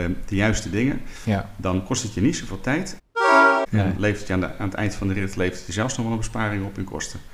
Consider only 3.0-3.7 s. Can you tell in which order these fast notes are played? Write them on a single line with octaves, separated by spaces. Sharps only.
A#4 G4 C#5 E4 C#4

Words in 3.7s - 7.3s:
En Nee. levert je aan, de, aan het eind van de rit levert het je zelfs nog wel een besparing op in kosten.